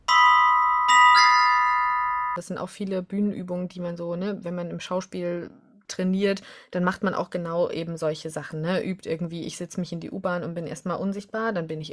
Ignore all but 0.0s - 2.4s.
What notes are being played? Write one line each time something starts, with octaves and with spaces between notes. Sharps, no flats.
B5 C6 D#6 E6 B6
B5 D#6 A#6 B6 F7
F6 G#6 A6 C7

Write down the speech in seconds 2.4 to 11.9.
Das sind auch viele Bühnenübungen, die man so, ne, wenn man im Schauspiel trainiert, dann macht man auch genau eben solche Sachen, ne? Übt irgendwie, ich setze mich in die U-Bahn und bin erstmal unsichtbar, dann bin ich